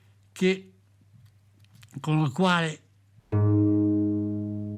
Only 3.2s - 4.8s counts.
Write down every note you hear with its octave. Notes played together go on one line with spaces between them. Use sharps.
G#2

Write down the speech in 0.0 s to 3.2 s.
che, con il quale